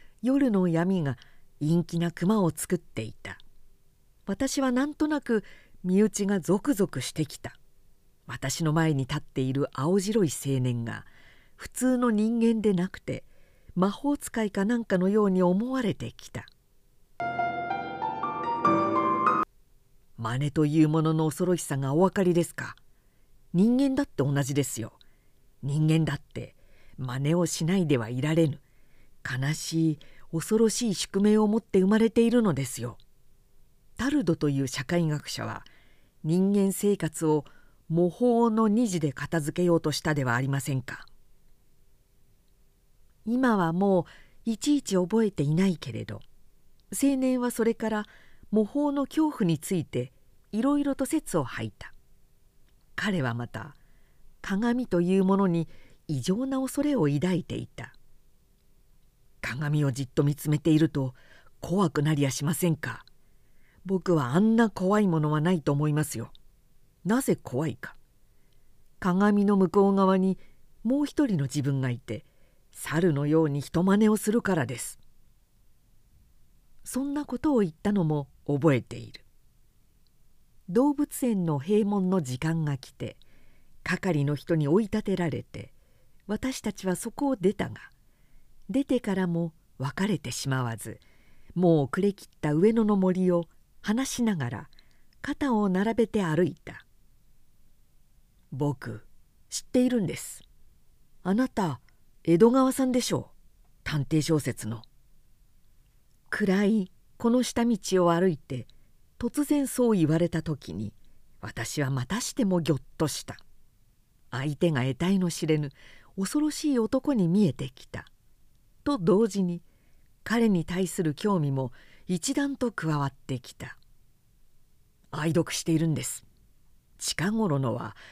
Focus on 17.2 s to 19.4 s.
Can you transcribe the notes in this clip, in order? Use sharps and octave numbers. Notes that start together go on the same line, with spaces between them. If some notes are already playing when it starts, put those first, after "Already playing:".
Already playing: F1 F5
F5
G5
A5
D6
A#5
A1 A2 G3 D6
C6
D#6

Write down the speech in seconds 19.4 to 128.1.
真似というものの恐ろしさがお分かりですか？人間だって同じですよ。人間だって真似をしないではいられぬ。悲しい恐ろしい宿命を持って生まれているのですよ。タルドという社会学者は人間生活を模倣の二次で片付けようとしたではありませんか。今はもういちいち覚えていないけれど青年はそれから模倣の恐怖についていろいろと説を吐いた。彼はまた鏡というものに異常な恐れを抱いていた。鏡をじっと見つめていると怖くなりやしませんか。僕はあんな怖いものはないと思いますよ。なぜ怖いか。鏡の向こう側にもう一人の自分がいて猿のように人真似をするからです。そんなことを言ったのも覚えている。動物園の閉門の時間が来て係の人に追い立てられて私たちはそこを出たが出てからも別れてしまわずもう暮れきった上野の森を話しながら肩を並べて歩いた。僕知っているんです。あなた江戸川さんでしょう。探偵小説の。暗いこの下道を歩いて突然そう言われた時に私はまたしてもぎょっとした。相手が得体の知れぬ恐ろしい男に見えてきた。と同時に彼に対する興味も一段と加わってきた。愛読しているんです。近頃のは